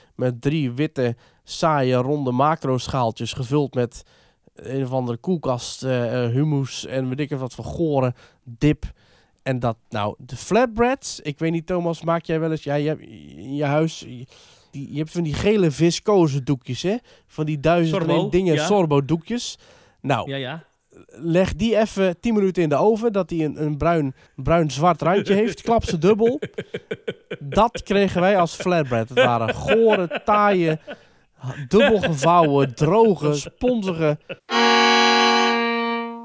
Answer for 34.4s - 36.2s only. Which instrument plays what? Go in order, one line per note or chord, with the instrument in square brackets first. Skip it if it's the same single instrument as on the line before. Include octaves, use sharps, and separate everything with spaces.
[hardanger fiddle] A#3 [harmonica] C#4 F#4